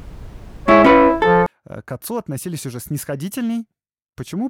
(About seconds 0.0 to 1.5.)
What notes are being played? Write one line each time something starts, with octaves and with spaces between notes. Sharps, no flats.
G#2 E4 C#5
C#4 E4 B4
F3 A4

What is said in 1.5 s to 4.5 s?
Э, к отцу относились уже снисходительней. Почему?